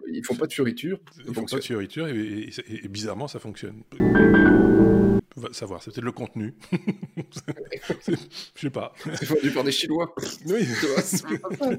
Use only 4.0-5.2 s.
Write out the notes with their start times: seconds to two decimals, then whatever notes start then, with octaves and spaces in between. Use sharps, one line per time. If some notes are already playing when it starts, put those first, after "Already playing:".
Already playing: B1 A2 E3 G3 A6 B6
4.15 A2 E3 G3 G6
4.34 G6
4.45 B1 F#6
4.76 A2 E3 G3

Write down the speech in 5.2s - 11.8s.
Va savoir, c'est peut-être le contenu. Je sais pas. C'est vendu par des Chinois. Oui.